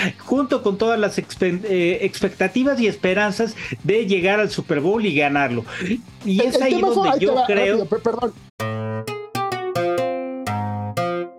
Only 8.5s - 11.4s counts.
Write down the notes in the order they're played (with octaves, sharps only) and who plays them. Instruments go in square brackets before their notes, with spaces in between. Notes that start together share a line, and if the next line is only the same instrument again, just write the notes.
[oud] A2
G#4
G4
F#4
F3
C4
G#2
F3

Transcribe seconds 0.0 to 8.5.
junto con todas las eh, expectativas y esperanzas de llegar al Super Bowl y ganarlo. Y es ahí donde yo creo. perdón,